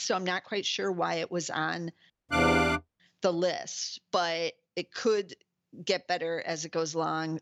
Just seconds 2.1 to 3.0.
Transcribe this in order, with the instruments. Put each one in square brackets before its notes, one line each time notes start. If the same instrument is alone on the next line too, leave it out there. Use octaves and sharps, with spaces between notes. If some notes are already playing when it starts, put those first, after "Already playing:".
[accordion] E2 C3 D4 F5 D6 F#6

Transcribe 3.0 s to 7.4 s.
the list, but it could get better as it goes along.